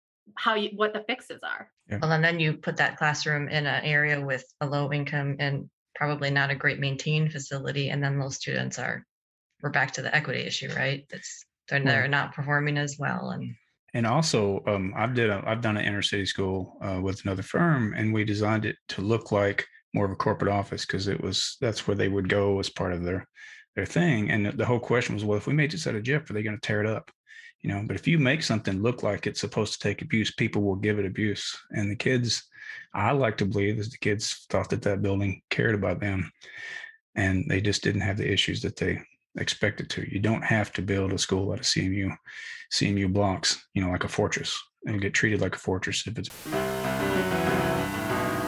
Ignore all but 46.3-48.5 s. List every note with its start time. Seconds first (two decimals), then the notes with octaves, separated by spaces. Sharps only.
46.45 D#3
46.52 C2 C3
46.84 C2 C3
46.99 G2 G3
47.10 G3
47.15 F#2 F#3
47.31 E2 E3
47.46 C2 C3
47.57 C2 C3
47.78 G2
47.94 A2
48.09 B1 B2
48.25 D#3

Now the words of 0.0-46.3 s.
how you what the fixes are. Yeah. well and then you put that classroom in an area with a low income and probably not a great maintained facility and then those students are we're back to the equity issue right? It's they're, well, they're not performing as well and and also um, i've did a, i've done an inner city school uh, with another firm and we designed it to look like more of a corporate office because it was that's where they would go as part of their their thing. And the whole question was well if we made this out of gyp are they going to tear it up you know but if you make something look like it's supposed to take abuse people will give it abuse. And the kids i like to believe is the kids thought that that building cared about them and they just didn't have the issues that they expected to. You don't have to build a school out of cmu cmu blocks you know like a fortress and get treated like a fortress if it's